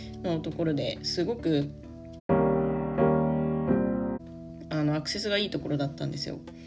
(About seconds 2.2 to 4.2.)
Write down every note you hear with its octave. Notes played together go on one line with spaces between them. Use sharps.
C2 C3 D#3 G3 A#3 C#4
D#2 D#3 G3 A#3 C#4
C2 A#2 G3 C4